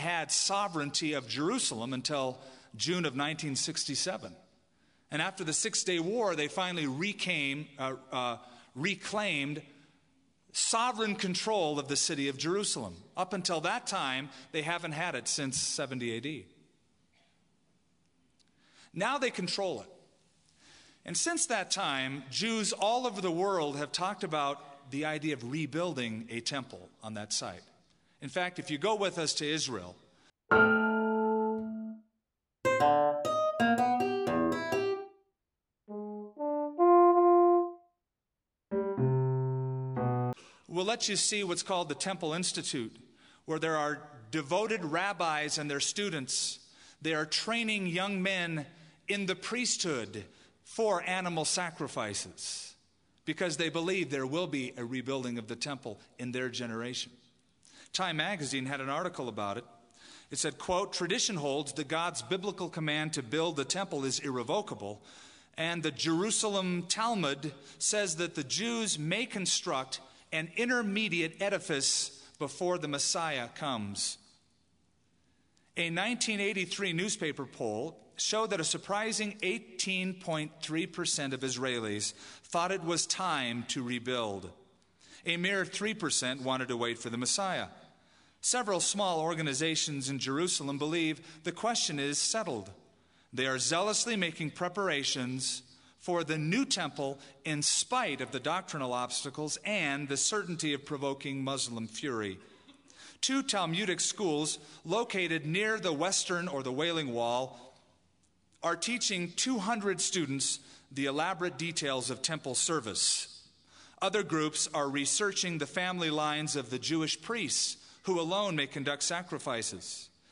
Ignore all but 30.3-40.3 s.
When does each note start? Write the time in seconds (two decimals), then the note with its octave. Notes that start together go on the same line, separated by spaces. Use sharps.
30.51 A3 D#4 A4 G5 F6
32.65 C5
32.80 D3
33.25 D#5
33.60 A#3
33.78 B3
34.00 G4
34.27 E2
34.52 E4
34.72 G4
35.89 G#3
36.38 D4
36.79 F4
37.14 F4
38.71 G3
38.97 C3
39.97 B2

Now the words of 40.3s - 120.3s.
we'll let you see what's called the Temple Institute, where there are devoted rabbis and their students. They are training young men in the priesthood for animal sacrifices because they believe there will be a rebuilding of the temple in their generation. Time magazine had an article about it. It said, quote, tradition holds that God's biblical command to build the temple is irrevocable, and the Jerusalem Talmud says that the Jews may construct an intermediate edifice before the Messiah comes. A 1983 newspaper poll showed that a surprising 18.3% of Israelis thought it was time to rebuild. A mere 3% wanted to wait for the Messiah. Several small organizations in Jerusalem believe the question is settled. They are zealously making preparations for the new temple in spite of the doctrinal obstacles and the certainty of provoking Muslim fury. Two Talmudic schools located near the western or the Wailing Wall are teaching 200 students the elaborate details of temple service. Other groups are researching the family lines of the Jewish priests who alone may conduct sacrifices.